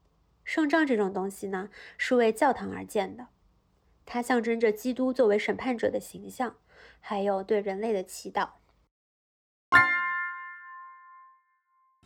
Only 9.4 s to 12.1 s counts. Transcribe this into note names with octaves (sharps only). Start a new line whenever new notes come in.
C6 F6 A6 C7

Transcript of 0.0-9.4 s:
圣杖这种东西呢，是为教堂而建的，它象征着基督作为审判者的形象，还有对人类的祈祷。